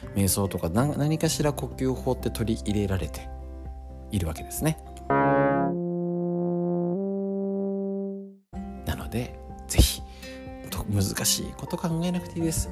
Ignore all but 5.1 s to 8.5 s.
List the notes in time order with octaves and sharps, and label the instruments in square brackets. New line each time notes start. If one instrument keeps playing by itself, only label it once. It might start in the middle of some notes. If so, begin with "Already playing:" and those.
Already playing: [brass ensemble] C#2 C#3
[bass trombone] D3
F3
G3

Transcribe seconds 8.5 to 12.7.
なので是非難しいこと考えなくていいです。